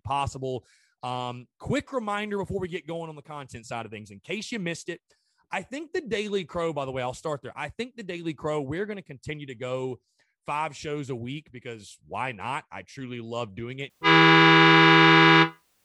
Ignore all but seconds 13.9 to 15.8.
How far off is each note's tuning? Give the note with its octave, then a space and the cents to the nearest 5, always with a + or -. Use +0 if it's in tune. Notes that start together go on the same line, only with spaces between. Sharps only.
E3 -40 E4 +0 G#4 -35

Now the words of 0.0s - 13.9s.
possible. Um, quick reminder before we get going on the content side of things, in case you missed it, I think the Daily Crow, by the way, I'll start there. I think the Daily Crow, we're going to continue to go five shows a week because why not? I truly love doing it.